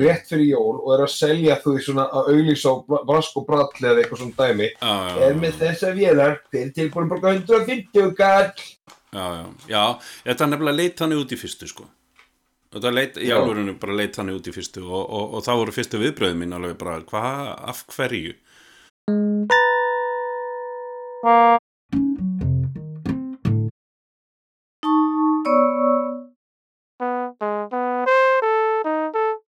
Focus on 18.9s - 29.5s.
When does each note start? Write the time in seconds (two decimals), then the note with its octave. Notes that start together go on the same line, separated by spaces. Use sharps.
19.08 G#3
19.50 B4 A#5 A6
21.25 A#3
21.92 C#4 D#4
22.18 F#3
22.41 F2 C3
22.76 D#3
23.06 C4 C#4
23.45 A2 D3
24.83 D#4 A5 C#6
25.45 B3 C#5 D5 C#6 E6
27.01 B3
27.41 G#3
27.72 B3
28.06 C5
28.42 A4
28.84 D#4
29.14 A4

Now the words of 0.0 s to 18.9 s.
rétt fyrir jól og er að selja þú veist svona að auglýsa á bra- brask og brall eða eitthvað svona dæmi. Já, já, er með þessa vélar þeir tilbúin bara 150 kall já, já, já, þetta er nefnilega leit þannig út í fyrstu sko. Þetta leit, í Já. alvörinu bara leit þannig út í fyrstu og, og, og það voru fyrstu viðbröðum mín alveg bara, hvað, af hverju?